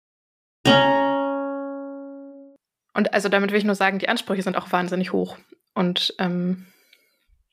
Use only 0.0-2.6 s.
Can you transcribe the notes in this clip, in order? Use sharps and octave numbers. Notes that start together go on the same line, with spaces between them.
C#4 A#5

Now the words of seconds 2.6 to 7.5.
Und also damit will ich nur sagen, die Ansprüche sind auch wahnsinnig hoch. Und ähm,